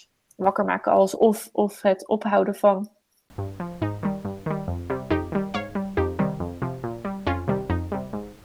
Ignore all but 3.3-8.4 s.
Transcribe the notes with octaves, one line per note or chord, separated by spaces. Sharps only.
G2
F3
G#2 D#4
D#3 G3
G2
D#3 G3
F2
C3 G3
F2 D#4 G4
D#3 G3
G#2 C#5 F5
G3
F2 D#4 G4
C3 D#3 G3
F2
C3 F3
A#2
G3
F2 C#4 F4
C3 D#3 G3
F2 D#4
C3 G3
G#2